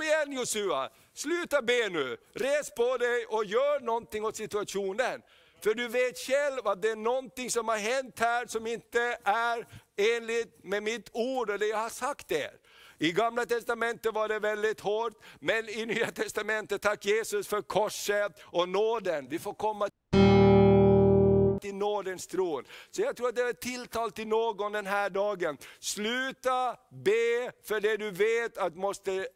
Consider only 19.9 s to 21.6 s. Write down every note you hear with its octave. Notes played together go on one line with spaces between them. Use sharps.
D#2 A#2 G3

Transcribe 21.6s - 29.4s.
till nådens tron. Så jag tror att det är ett tilltal till någon den här dagen. Sluta be för det du vet att måste